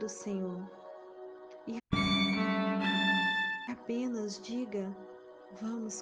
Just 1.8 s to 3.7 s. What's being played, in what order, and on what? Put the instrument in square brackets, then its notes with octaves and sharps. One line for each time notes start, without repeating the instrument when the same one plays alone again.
[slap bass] F#3 G3 C#4 [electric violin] D6 C#7
[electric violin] A3
A5 A6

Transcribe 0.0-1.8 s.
do Senhor e